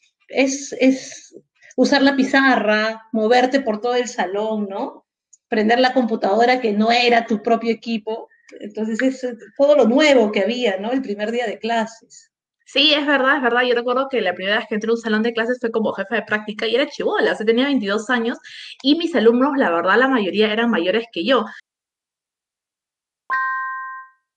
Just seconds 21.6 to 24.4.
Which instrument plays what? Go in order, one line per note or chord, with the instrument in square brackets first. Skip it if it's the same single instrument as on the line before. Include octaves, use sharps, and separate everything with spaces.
[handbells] C6 G6 A#6